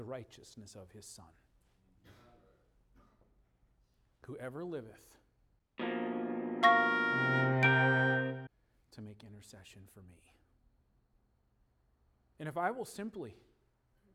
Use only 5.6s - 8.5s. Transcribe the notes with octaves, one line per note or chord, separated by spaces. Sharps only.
B2 F3 A#3
A#4 F5 C#6 A#6
C3
C4 A#4 G5 D7